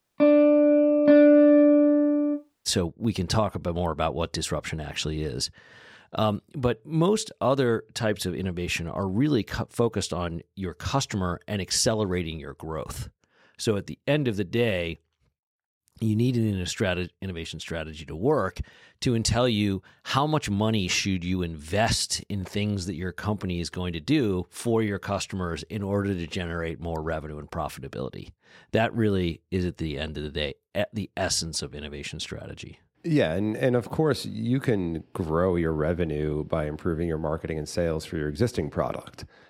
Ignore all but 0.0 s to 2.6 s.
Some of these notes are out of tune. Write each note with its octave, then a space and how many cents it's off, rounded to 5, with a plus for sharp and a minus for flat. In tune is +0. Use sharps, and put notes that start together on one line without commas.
D4 +10
D4 +0